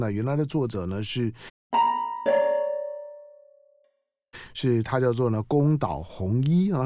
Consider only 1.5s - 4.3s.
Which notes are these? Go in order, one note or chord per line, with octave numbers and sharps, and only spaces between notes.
A#5 B5
C#5 D5 A#5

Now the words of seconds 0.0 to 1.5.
那原来的作者呢是